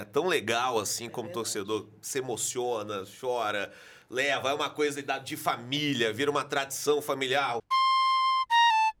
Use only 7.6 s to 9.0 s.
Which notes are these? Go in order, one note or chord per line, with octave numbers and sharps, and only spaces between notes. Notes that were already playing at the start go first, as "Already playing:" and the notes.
C6
A#5
A5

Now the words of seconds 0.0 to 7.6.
Tão legal assim como torcedor, se emociona, chora leva, é uma coisa de família, vira uma tradição familiar.